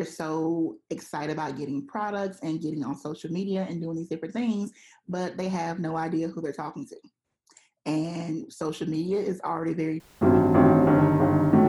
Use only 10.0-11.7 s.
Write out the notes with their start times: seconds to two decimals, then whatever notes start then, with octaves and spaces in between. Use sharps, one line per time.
10.21 A1 G2 D#3 F#3 C4
10.54 A1 G2 D#3 F#3 C4
10.87 G1 G2 D#3
11.19 G1 G2 D#3
11.53 A2 F#3 A3